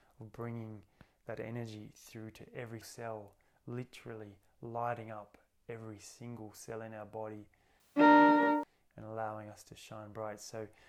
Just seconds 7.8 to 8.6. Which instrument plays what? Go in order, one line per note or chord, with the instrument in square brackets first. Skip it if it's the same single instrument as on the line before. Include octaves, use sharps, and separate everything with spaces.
[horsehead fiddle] D4 A#4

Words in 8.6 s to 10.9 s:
and allowing us to shine bright. So